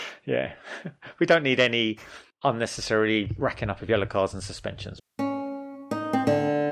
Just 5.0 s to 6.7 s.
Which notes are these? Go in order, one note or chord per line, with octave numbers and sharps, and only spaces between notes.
C#4
D#4
C4
D3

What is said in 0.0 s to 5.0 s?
yeah, we don't need any unnecessarily racking up of yellow cards and suspensions.